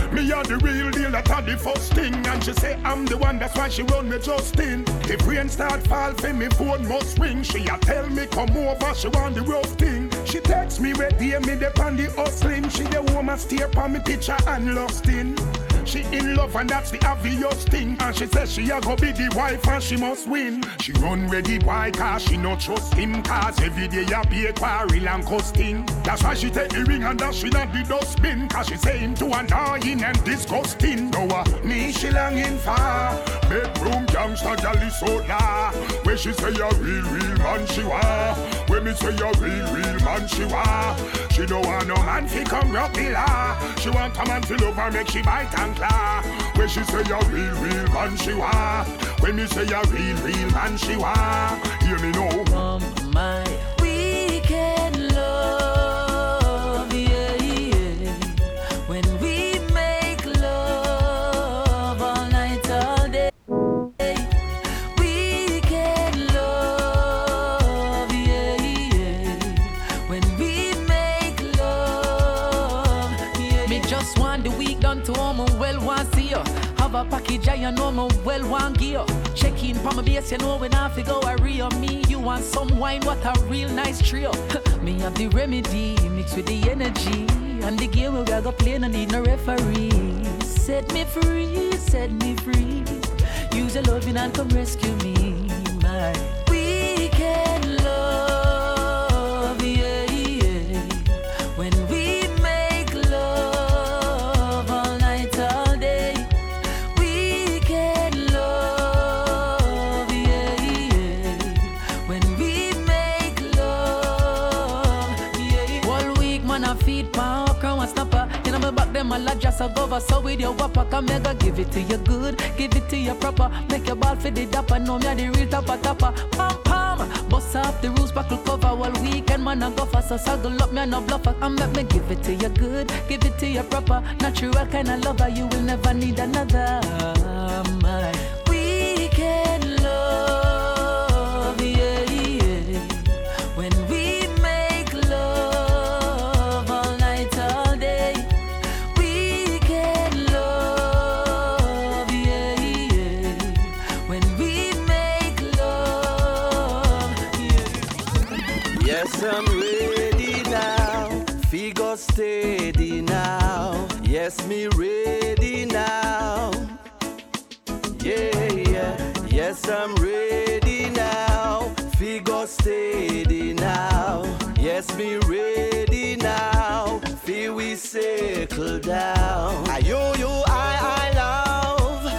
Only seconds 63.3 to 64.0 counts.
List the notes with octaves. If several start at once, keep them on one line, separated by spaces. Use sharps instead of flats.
B1 A2 E3 G#3 B3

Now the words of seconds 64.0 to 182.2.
just want the week done to my well want see you. Have a package, I know my well want gear. Check in for my base, you know when I fi go a real me. You want some wine, what a real nice trio. me have the remedy, mixed with the energy. And the game we we go play, no need no referee. Set me free, set me free. Use your loving and come rescue me, my them, I like just a gover. So with your whopper, come mega, give it to you good, give it to you proper. Make your ball for the dapper, know me the real topper topper. Pam pam, bust off the rules, buckle cover. All weekend, man, I go fast, so saddle up me no bluffer. And make me give it to you good, give it to you proper. Natural kind of lover, you will never need another. My circle down. I you, you, I, I love.